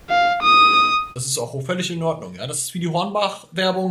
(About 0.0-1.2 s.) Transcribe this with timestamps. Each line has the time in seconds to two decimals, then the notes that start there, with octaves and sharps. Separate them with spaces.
0.10 F5
0.43 D#6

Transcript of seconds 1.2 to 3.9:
Das ist auch völlig in Ordnung. Ja, das ist wie die Hornbach-Werbung.